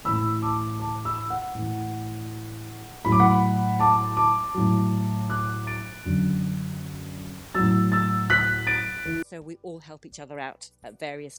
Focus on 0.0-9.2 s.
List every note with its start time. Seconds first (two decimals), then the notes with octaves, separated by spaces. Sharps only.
0.04 A2 E3 B5 E6
0.42 A5 D6
0.80 A5 D6
1.05 B5 E6
1.30 F#5
1.55 A2 E3
3.05 A2 F#3 B5
3.12 D6
3.19 F#5 B5
3.79 A5 D6
4.17 A5 D6
4.54 A2 F#3
5.29 D6 F#6
5.67 A6 D7
6.05 F#2 D3 F#3
7.55 A2 F#3 E6 A6
7.92 E6 A6
8.30 F#6 B6
8.67 A6 D7
9.05 E3